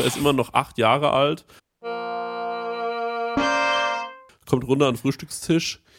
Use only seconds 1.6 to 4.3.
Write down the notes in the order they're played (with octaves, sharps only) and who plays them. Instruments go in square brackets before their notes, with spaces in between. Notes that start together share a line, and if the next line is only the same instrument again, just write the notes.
[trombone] F3 [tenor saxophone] A#3
[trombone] A#3 [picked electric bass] C#4 [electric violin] C5 G6 [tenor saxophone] D5